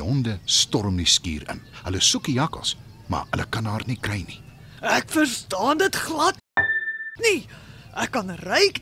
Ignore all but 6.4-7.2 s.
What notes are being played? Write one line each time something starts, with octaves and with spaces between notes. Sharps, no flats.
A6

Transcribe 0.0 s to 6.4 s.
honde storm die skuur in. Hulle soek die jakkals, maar hulle kan haar nie kry nie. Ek verstaan dit glad